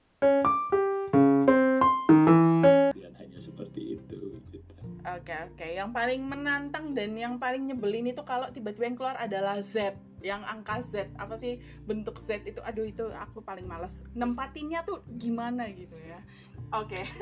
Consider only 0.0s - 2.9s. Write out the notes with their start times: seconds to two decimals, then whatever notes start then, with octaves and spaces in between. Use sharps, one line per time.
0.22 C#4
0.45 D6
0.72 G4
1.13 C#3
1.48 C4
1.81 C6
2.09 D#3
2.27 E3
2.63 C#4